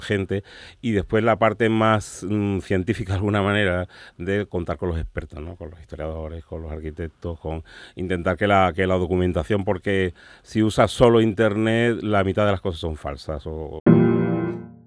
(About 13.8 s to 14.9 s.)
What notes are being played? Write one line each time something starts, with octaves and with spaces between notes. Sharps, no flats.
F2 A#2 E3 G3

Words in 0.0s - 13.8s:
gente y después la parte más mm, científica de alguna manera de contar con los expertos, ¿no? con los historiadores, con los arquitectos, con intentar que la, que la documentación, porque si usas solo internet, la mitad de las cosas son falsas o,